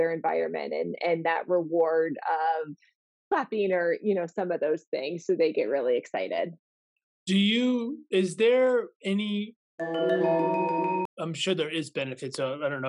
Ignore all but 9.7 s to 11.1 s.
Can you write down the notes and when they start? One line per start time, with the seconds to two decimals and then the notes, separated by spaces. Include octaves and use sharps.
9.79 E3 E5
9.94 F#3 B4
10.09 E5
10.19 E3 A#5
10.39 F#3 A#5
10.54 A#5
10.59 E3
10.69 A#5
10.79 F#3
10.84 A#5